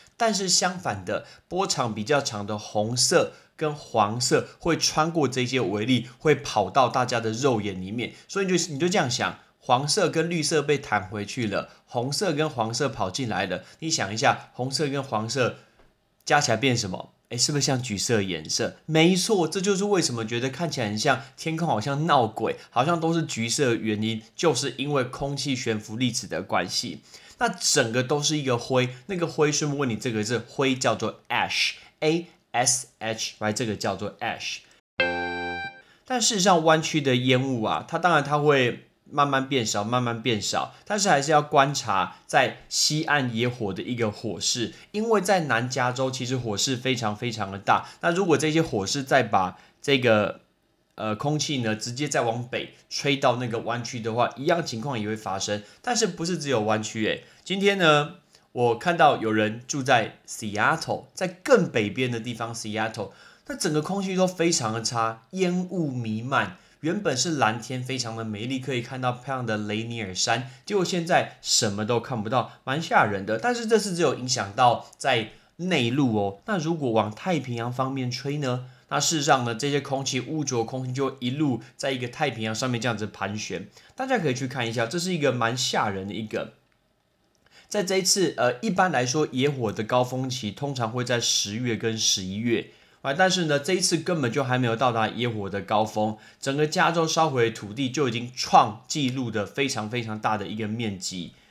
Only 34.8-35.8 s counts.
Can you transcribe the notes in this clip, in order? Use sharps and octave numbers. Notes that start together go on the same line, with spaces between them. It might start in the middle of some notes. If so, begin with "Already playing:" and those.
F2 C5 G5 G6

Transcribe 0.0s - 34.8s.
但是相反的，波长比较长的红色跟黄色会穿过这些微粒，会跑到大家的肉眼里面。所以你就你就这样想。黄色跟绿色被弹回去了，红色跟黄色跑进来了。你想一下，红色跟黄色加起来变什么？诶，是不是像橘色颜色？没错，这就是为什么觉得看起来很像天空，好像闹鬼，好像都是橘色的。原因就是因为空气悬浮粒子的关系。那整个都是一个灰，那个灰，顺便问你，这个字灰叫做 ash，a s h，来，这个叫做 ash。